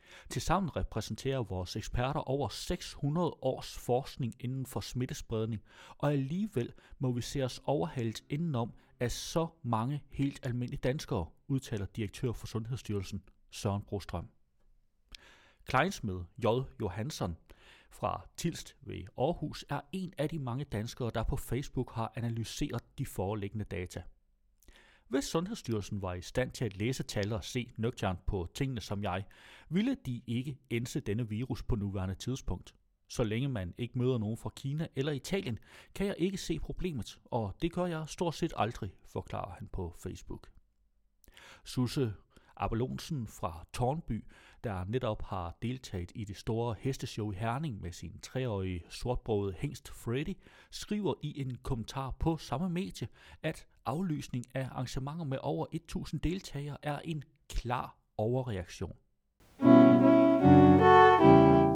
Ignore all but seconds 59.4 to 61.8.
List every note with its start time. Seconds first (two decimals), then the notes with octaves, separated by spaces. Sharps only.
59.62 B2 G3 B3 C#4 E4
60.02 C#4 E4
60.41 F#2 C#3 F#3 C#4 D4 F#4
60.80 F#4 A4
61.20 E2 C#3 G3 C#4 E4 G4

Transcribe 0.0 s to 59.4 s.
Tilsammen repræsenterer vores eksperter over 600 års forskning inden for smittespredning, og alligevel må vi se os overhalet indenom af så mange helt almindelige danskere, udtaler direktør for Sundhedsstyrelsen Søren Brostrøm. Kleinsmed J. Johansson fra Tilst ved Aarhus er en af de mange danskere, der på Facebook har analyseret de foreliggende data. Hvis Sundhedsstyrelsen var i stand til at læse tal og se nøgternt på tingene som jeg, ville de ikke ense denne virus på nuværende tidspunkt. Så længe man ikke møder nogen fra Kina eller Italien, kan jeg ikke se problemet, og det gør jeg stort set aldrig, forklarer han på Facebook. Susse Abelonsen fra Tornby, der netop har deltaget i det store hesteshow i Herning med sin treårige sortbrogede hengst Freddy, skriver i en kommentar på samme medie, at aflysning af arrangementer med over 1000 deltagere er en klar overreaktion.